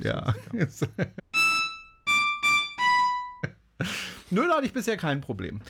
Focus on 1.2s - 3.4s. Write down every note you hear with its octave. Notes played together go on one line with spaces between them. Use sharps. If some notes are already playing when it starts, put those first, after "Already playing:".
E6
D6
D6
B5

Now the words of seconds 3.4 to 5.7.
Nö, da hatte ich bisher kein Problem.